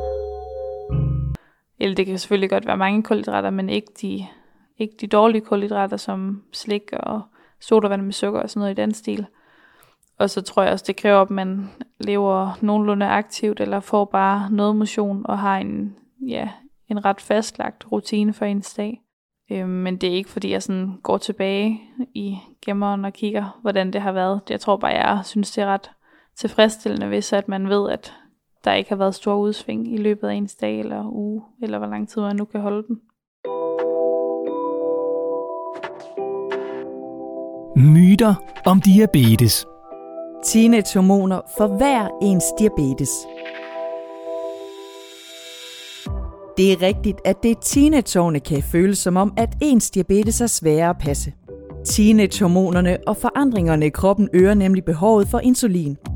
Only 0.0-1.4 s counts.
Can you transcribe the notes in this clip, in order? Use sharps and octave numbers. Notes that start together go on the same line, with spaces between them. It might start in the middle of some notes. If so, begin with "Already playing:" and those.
Already playing: C#2 G#4 A4 C5 F#5
C2 C3 D#3